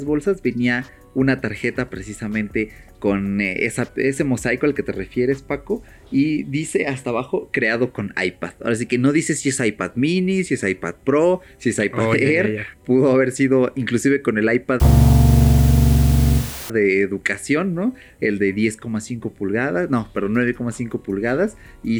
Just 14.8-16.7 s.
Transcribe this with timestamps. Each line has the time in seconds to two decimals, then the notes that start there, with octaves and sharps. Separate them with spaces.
14.81 C#2 A#2